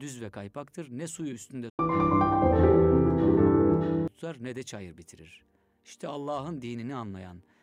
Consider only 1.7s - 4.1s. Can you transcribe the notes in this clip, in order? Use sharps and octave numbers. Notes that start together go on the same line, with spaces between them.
E3 D6
C6
G2
D6
G2 C6
G5
E3
G5
E2 C5
A4
E2 G4
E3 A4
C3
E3
G2
G4
G2 A4
E3
E3